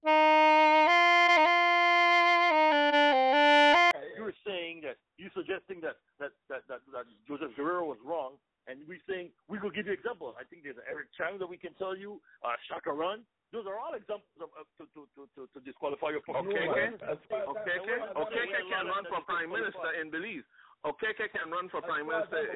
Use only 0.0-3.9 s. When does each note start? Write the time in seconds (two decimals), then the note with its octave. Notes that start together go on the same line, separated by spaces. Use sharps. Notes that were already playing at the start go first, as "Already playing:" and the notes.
0.05 D#4
0.87 F4
1.28 F4
1.37 D#4
1.45 F4
2.51 D#4
2.71 D4
2.92 D4
3.12 C4
3.33 D4
3.74 F4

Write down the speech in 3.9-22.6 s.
yeah. you were saying that you suggesting that that, that that that Joseph Guerrero was wrong, and we're saying we could give you examples. I think there's Eric Chang that we can tell you, uh, Schakron. Those are all examples of, uh, to, to, to, to, to disqualify your point. Okay, okay, okay, okay, can run for prime minister in Belize. Okay, can run for prime minister